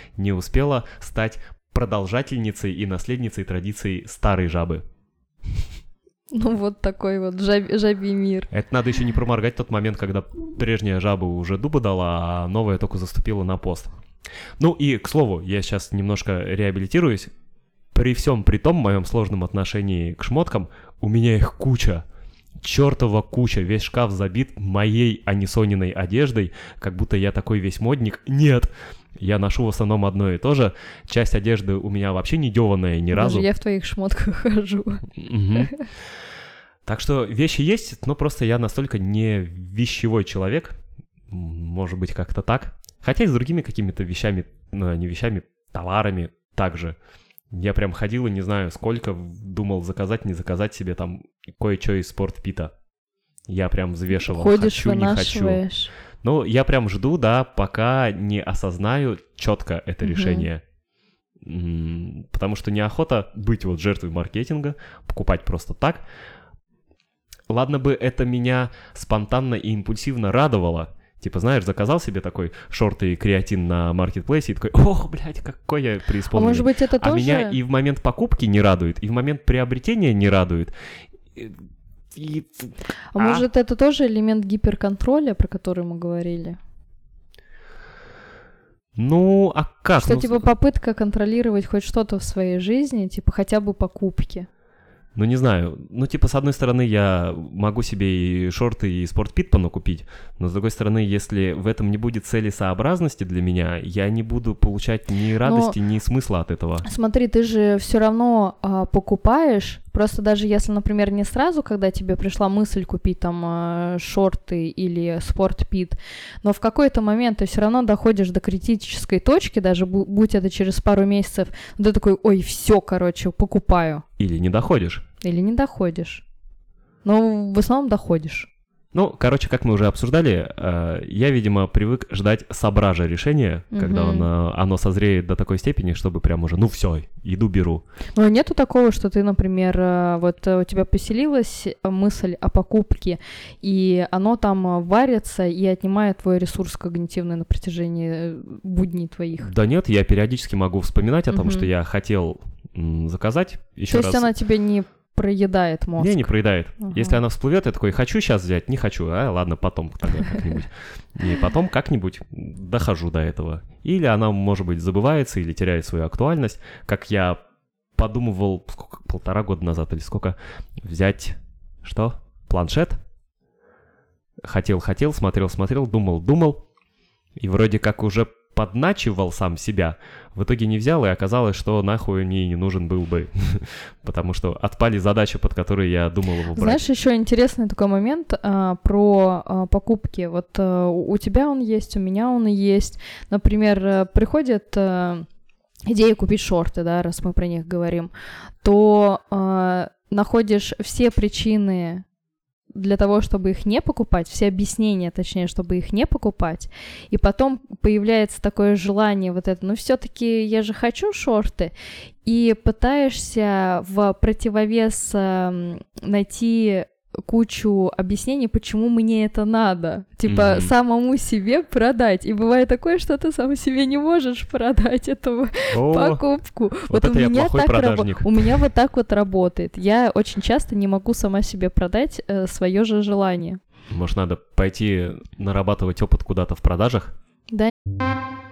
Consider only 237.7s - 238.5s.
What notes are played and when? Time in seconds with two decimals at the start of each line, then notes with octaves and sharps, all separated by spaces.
237.86 G2
238.00 C4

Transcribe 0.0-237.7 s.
не успела стать продолжательницей и наследницей традиций старой жабы. Ну вот такой вот жаб, жабий мир. Это надо еще не проморгать тот момент, когда прежняя жаба уже дуба дала, а новая только заступила на пост. Ну и, к слову, я сейчас немножко реабилитируюсь при всем при том моем сложном отношении к шмоткам, у меня их куча. Чертова куча, весь шкаф забит моей, а не Сониной одеждой, как будто я такой весь модник. Нет, я ношу в основном одно и то же. Часть одежды у меня вообще не деванная ни разу. Даже я в твоих шмотках хожу. Так что вещи есть, но просто я настолько не вещевой человек. Может быть, как-то так. Хотя и с другими какими-то вещами, ну, не вещами, товарами также. Я прям ходил и не знаю сколько, думал заказать, не заказать себе там кое-что из спортпита. Я прям взвешивал, Ходишь, хочу, не хочу. Ну, я прям жду, да, пока не осознаю четко это угу. решение. Потому что неохота быть вот жертвой маркетинга, покупать просто так. Ладно бы это меня спонтанно и импульсивно радовало, Типа, знаешь, заказал себе такой шорты и креатин на маркетплейсе и такой, ох, блядь, какой я преисполненный. А может быть, это а тоже... меня и в момент покупки не радует, и в момент приобретения не радует. И... А, а может, это тоже элемент гиперконтроля, про который мы говорили? Ну, а как? Что, ну, типа, попытка контролировать хоть что-то в своей жизни, типа, хотя бы покупки. Ну, не знаю. Ну, типа, с одной стороны, я могу себе и шорты, и спортпит купить, но с другой стороны, если в этом не будет целесообразности для меня, я не буду получать ни радости, но... ни смысла от этого. Смотри, ты же все равно а, покупаешь Просто даже если, например, не сразу, когда тебе пришла мысль купить там э, шорты или спортпит, но в какой-то момент ты все равно доходишь до критической точки, даже будь это через пару месяцев, ты такой, ой, все, короче, покупаю. Или не доходишь. Или не доходишь. Но в основном доходишь. Ну, короче, как мы уже обсуждали, э, я, видимо, привык ждать собража решения, угу. когда оно, оно созреет до такой степени, чтобы прям уже, ну все, иду беру. Но нету такого, что ты, например, э, вот у тебя поселилась мысль о покупке, и оно там варится и отнимает твой ресурс когнитивный на протяжении э, будней твоих. Да нет, я периодически могу вспоминать о том, угу. что я хотел заказать еще То раз. есть она тебе не проедает мозг. Не, не проедает. Ага. Если она всплывет, я такой, хочу сейчас взять, не хочу, а ладно, потом тогда как-нибудь. И потом как-нибудь дохожу до этого. Или она, может быть, забывается или теряет свою актуальность, как я подумывал сколько, полтора года назад или сколько, взять, что, планшет? Хотел, хотел, смотрел, смотрел, думал, думал, и вроде как уже подначивал сам себя, в итоге не взял, и оказалось, что нахуй мне не нужен был бы, потому что отпали задачи, под которые я думал его брать. Знаешь, еще интересный такой момент а, про а, покупки. Вот а, у тебя он есть, у меня он и есть. Например, а, приходит... А, идея купить шорты, да, раз мы про них говорим, то э, находишь все причины для того, чтобы их не покупать, все объяснения, точнее, чтобы их не покупать, и потом появляется такое желание вот это, ну все-таки я же хочу шорты, и пытаешься в противовес э, найти кучу объяснений, почему мне это надо. Типа, mm-hmm. самому себе продать. И бывает такое, что ты сам себе не можешь продать эту О, покупку. Вот, вот у меня так раб... у меня вот так вот работает. Я очень часто не могу сама себе продать э, свое же желание. Может, надо пойти нарабатывать опыт куда-то в продажах? Да